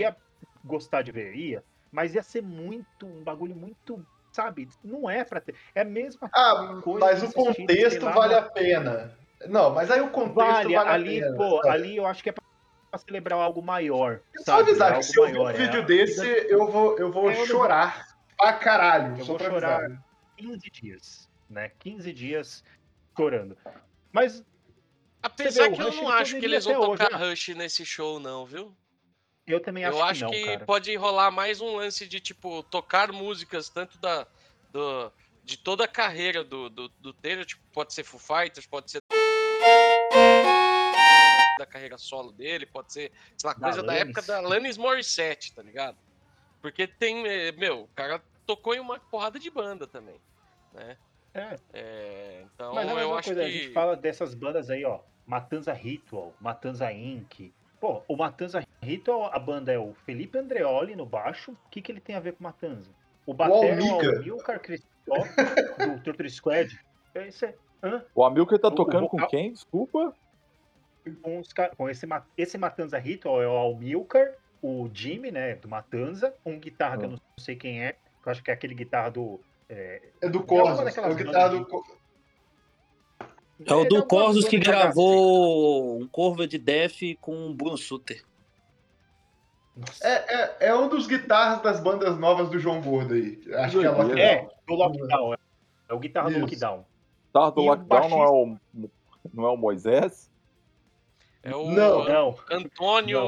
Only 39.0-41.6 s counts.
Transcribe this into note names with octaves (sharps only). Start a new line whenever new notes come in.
A4
A#4 F5
A#3 C5
F#4 G#5
G5 A#5